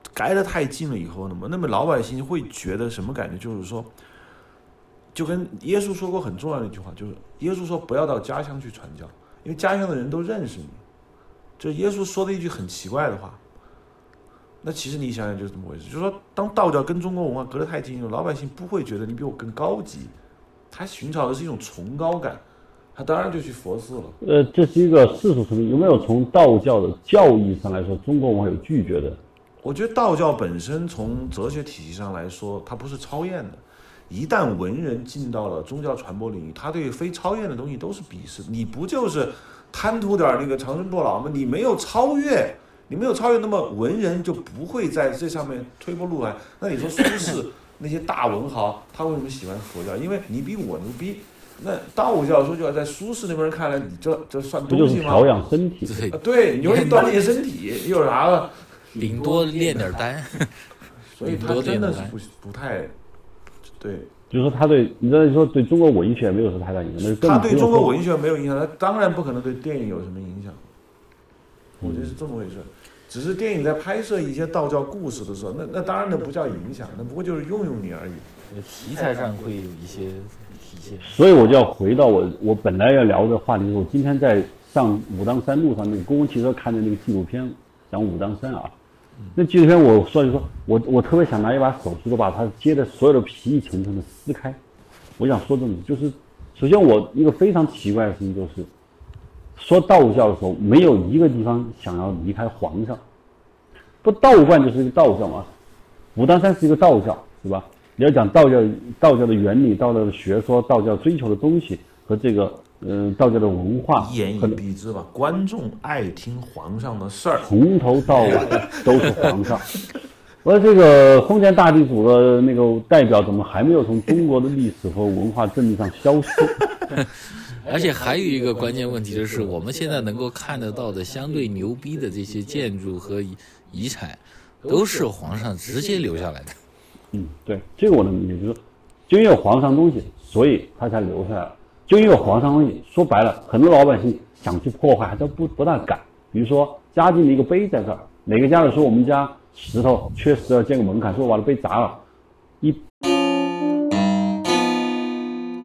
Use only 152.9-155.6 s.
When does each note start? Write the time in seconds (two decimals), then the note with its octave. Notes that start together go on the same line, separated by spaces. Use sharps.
153.04 F3 C#4
153.60 D4
153.92 G2 D#4
154.45 F3 B3